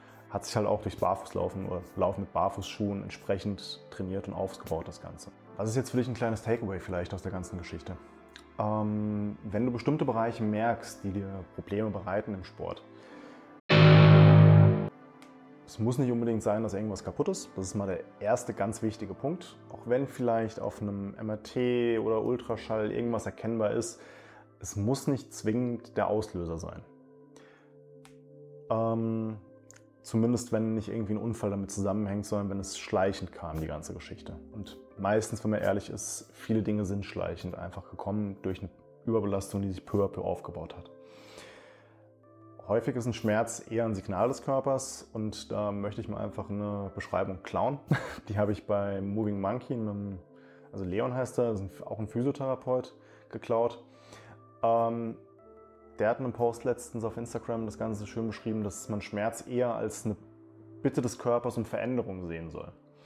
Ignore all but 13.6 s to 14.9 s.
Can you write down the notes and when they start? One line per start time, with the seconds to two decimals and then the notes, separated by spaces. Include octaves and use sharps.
13.70 G#2 D#3 F#4 D5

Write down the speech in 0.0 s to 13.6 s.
Hat sich halt auch durchs Barfußlaufen oder Laufen mit Barfußschuhen entsprechend trainiert und aufgebaut, das Ganze. Was ist jetzt für dich ein kleines Takeaway vielleicht aus der ganzen Geschichte? Ähm, wenn du bestimmte Bereiche merkst, die dir Probleme bereiten im Sport,